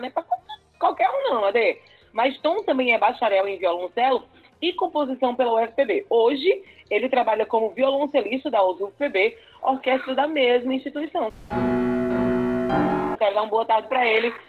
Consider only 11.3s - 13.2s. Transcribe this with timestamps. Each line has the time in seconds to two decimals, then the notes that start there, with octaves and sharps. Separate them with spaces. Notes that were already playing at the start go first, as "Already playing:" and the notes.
11.50 C2 B2 F#3 G#5
12.10 C2 B2 F#3
12.69 F#1 F#2 D3 F#3 G5
12.90 G#5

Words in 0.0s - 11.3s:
Não é para qualquer um não, Ade. Mas Tom também é bacharel em violoncelo e composição pela UFPB. Hoje, ele trabalha como violoncelista da UFPB, orquestra da mesma instituição.